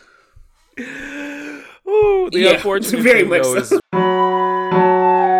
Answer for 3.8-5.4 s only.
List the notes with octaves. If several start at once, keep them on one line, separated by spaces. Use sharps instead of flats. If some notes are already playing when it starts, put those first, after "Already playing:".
F#3 B5
B5
F#3 A5
A5
G5
F#5